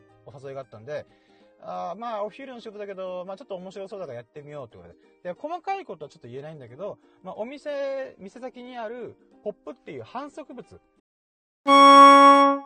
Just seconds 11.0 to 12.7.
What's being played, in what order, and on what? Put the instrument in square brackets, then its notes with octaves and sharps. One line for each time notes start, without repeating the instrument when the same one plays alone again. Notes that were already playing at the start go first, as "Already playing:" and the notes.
[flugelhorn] C#4 [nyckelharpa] C#6